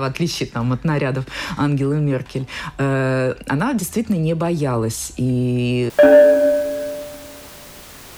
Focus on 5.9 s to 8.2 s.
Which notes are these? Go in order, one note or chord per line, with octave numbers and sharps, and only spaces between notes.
C#4 D5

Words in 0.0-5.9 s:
в отличие там, от нарядов Ангелы Меркель. Э, она действительно не боялась. И